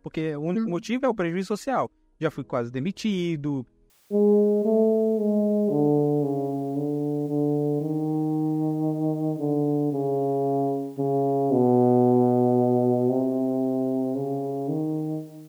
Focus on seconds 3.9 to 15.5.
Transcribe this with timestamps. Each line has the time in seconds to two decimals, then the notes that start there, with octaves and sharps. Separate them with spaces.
4.11 G#3
4.65 A3
5.18 G#3
5.70 D3
6.23 C#3
6.76 D3
7.28 D3
7.81 D#3
9.39 D3
9.92 C#3
10.98 C#3
11.51 B2
13.09 C3
14.15 C#3
14.68 D#3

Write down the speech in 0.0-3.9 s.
porque o único uhum. motivo é o prejuízo social. Já fui quase demitido.